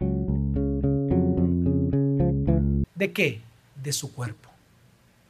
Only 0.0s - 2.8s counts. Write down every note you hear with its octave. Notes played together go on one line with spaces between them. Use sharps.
C#2 F#3
C#2
C#3
C#3
F2 F#3
F2
C#3
C#3
C#2 F3
C#2 E3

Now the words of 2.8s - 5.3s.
de qué? De su cuerpo.